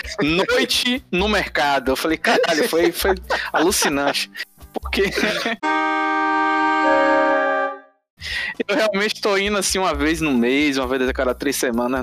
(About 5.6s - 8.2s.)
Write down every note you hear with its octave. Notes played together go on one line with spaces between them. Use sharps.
D#4 G4
C#4 C#5 D#5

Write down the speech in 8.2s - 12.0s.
eu realmente tô indo assim uma vez no mês, uma vez a cada três semanas